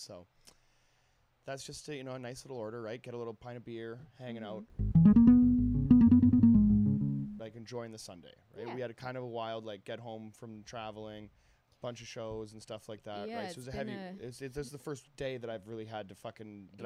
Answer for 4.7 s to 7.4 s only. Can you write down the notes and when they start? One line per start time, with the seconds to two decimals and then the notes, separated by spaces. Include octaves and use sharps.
4.79 G#1
4.94 F#1 E3
5.05 G#3
5.11 F#1
5.16 A#3
5.26 F#1 B3
5.42 F#1
5.58 G#1
5.74 C#3
5.90 G#1 B3
6.01 A#3
6.06 F#2
6.11 B3
6.22 G#2 B3
6.33 B3
6.38 G#2 A#3
6.54 A#1 G#3
6.70 G#2
6.86 C#3
7.01 C#3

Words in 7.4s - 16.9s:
like enjoying the Sunday, right? Yeah. We had a kind of a wild like get home from traveling, bunch of shows and stuff like that, Yeah, right? So it was a it's heavy. a- it's, it's this is the first day that I've really had to fucking that